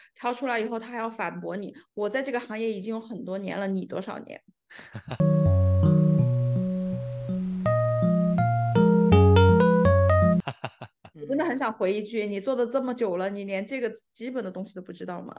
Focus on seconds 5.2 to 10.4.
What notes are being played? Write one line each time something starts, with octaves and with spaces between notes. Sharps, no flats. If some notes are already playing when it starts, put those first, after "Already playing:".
Already playing: D#3 F#3 C#5
F#2
D#3 F#3
B2
F#3
B2
F#3
A#2 D#5
F3 G#3
A#2 F5
F3 G#3 A#4
F#2 G#4
A#4
F3 G#3
B4
F#2 C#5
D#5
F3 G#3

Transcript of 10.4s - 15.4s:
我真的很想回一句，你做的这么久了，你连这个基本的东西都不知道吗？